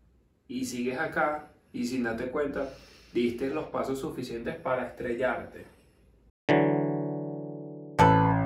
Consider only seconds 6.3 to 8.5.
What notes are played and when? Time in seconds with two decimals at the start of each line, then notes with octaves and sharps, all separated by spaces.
6.49 D3 E3 F#3
7.99 A1 C4 A4 B4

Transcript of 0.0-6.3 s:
y sigues acá y sin darte cuenta, diste los pasos suficientes para estrellarte.